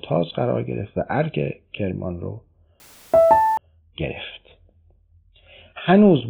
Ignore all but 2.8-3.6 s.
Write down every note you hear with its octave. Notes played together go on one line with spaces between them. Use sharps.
E5
A5